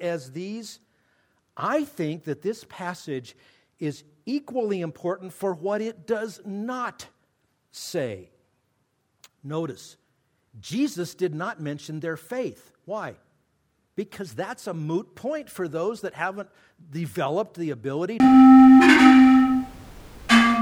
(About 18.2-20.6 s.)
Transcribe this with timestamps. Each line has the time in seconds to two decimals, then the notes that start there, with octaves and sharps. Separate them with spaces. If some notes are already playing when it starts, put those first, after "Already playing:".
Already playing: C4
18.81 F4
18.88 D#4
18.98 C4
20.30 A#3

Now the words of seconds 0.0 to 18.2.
as these, I think that this passage is equally important for what it does not say. Notice, Jesus did not mention their faith. Why? Because that's a moot point for those that haven't developed the ability